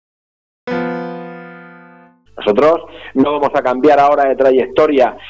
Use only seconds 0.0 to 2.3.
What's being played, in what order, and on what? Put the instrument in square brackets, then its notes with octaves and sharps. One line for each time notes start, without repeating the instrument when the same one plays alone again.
[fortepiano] F3 B3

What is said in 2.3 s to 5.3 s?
Nosotros no vamos a cambiar ahora de trayectoria